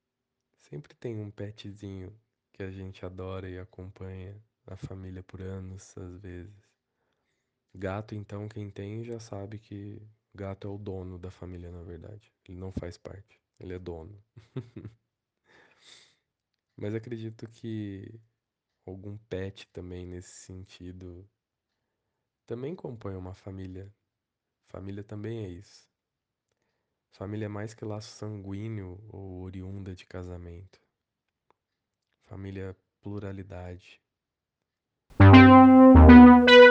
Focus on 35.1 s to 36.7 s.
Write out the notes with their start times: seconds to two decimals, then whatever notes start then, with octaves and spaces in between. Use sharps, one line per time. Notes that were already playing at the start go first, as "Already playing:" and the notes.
35.20 G2
35.33 C4
35.94 D#2
36.08 B3
36.47 B4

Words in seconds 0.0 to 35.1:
Sempre tem um petzinho que a gente adora e acompanha a família por anos, às vezes. Gato, então, quem tem já sabe que gato é o dono da família, na verdade. Ele não faz parte, ele é dono. Mas acredito que algum pet também nesse sentido também compõe uma família Família também é isso. Família é mais que laço sanguíneo ou oriunda de casamento. Família é pluralidade.